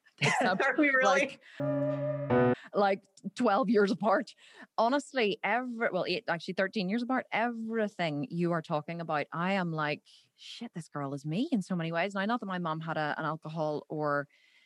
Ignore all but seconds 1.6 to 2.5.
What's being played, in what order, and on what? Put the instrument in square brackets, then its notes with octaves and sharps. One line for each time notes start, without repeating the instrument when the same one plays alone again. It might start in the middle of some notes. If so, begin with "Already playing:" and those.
Already playing: [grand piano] C#3 [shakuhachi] D5
[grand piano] B2 B3 [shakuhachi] E5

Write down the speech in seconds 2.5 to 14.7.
like 12 years apart. Honestly, every, well, eight, actually 13 years apart, everything you are talking about, I am like, shit, this girl is me in so many ways. Now, not that my mom had a, an alcohol or